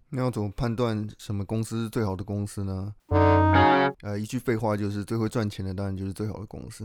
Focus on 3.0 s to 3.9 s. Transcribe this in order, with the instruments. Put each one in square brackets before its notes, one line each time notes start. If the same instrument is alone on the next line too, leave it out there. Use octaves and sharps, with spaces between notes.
[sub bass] F#2 [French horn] D3 [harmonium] D#4
[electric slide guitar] C#3 G#4 [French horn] F#3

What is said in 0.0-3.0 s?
那要怎么判断什么公司是最好的公司呢？